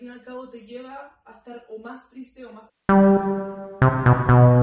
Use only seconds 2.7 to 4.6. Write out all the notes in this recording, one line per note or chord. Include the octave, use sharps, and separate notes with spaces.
G3
C3
B2
B2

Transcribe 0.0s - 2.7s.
fin y al cabo te lleva a estar o más triste o más